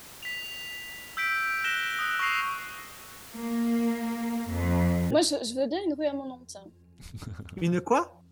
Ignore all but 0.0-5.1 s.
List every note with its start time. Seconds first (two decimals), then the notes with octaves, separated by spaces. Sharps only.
0.23 B6 F7
1.17 E6 G6 B6 D7
1.64 F#6 A#6 E7 G7
1.99 D#6 E6 F#6
2.19 C#6 E6 A#6 C7 F7
3.33 A#3
4.47 F2